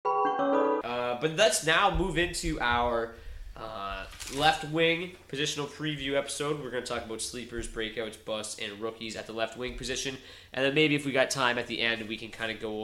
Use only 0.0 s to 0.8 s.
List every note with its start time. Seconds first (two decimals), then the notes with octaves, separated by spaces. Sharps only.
0.05 G#4 B4 G5 B5
0.25 D4 F#5 C#6
0.39 C#4 C#5 D6 E6
0.52 D#4 A4 B4 D5 B5 D#6
0.64 A4